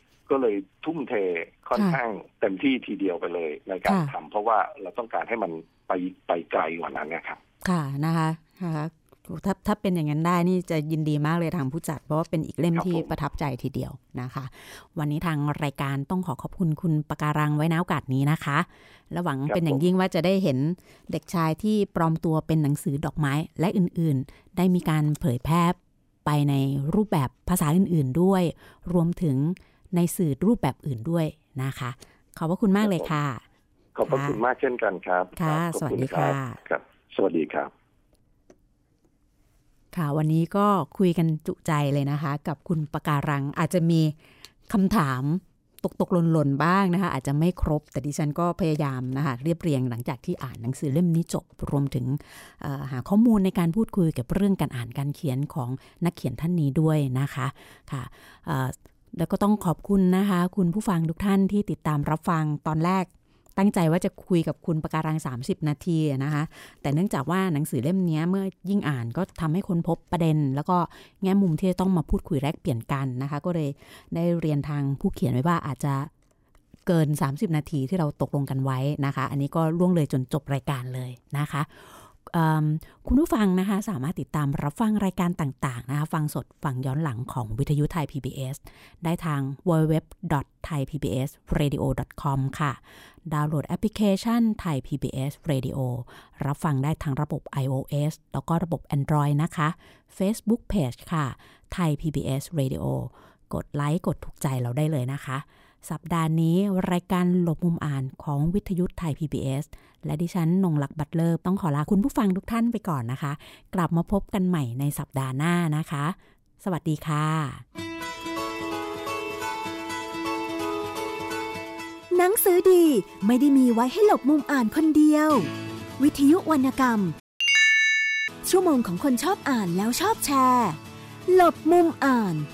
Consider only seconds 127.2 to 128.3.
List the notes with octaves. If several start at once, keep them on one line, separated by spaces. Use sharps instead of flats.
F7
C#7
A6